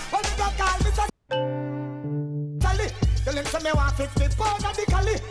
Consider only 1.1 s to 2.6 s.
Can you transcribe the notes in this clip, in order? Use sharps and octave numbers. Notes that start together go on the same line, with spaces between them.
C3 D4 C5 A5 F#7
D3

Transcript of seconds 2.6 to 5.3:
Sally Tell him say me want 50 pound of the cali.